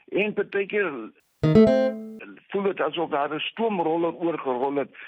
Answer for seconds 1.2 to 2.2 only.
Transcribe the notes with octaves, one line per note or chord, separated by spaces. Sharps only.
D#3
A3
C4